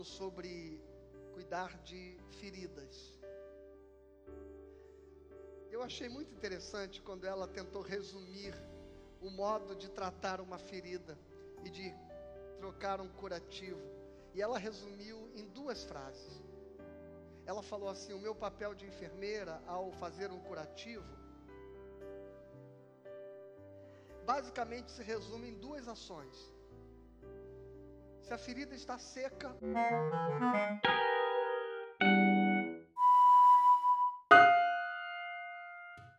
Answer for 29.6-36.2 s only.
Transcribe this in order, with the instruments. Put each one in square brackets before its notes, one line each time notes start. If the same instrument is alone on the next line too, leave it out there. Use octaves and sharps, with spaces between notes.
[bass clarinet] D2
A#3
D#3
E3
D3
B3
G#3
[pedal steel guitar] G4 A#4 G#5 [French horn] B4 [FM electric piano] D#6 F6 F#6
[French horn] E2 [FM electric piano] G3 D4 [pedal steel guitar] F#5
[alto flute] B5
[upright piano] F5 D#6 F#6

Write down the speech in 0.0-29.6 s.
sobre cuidar de feridas. Eu achei muito interessante quando ela tentou resumir o modo de tratar uma ferida e de trocar um curativo. E ela resumiu em duas frases. Ela falou assim: O meu papel de enfermeira ao fazer um curativo, basicamente se resume em duas ações. Se a ferida está seca,